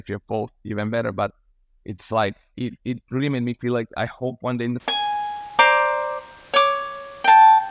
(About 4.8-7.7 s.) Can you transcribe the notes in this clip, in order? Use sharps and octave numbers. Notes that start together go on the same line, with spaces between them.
G#5
C5 D5 A#5 D6
C#5 D6
G5 A5